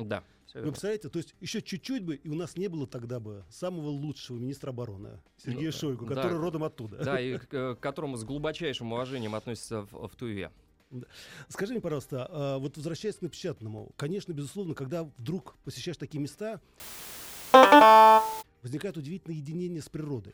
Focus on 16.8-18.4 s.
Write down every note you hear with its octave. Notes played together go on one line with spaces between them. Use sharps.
C4
G3
D4
A3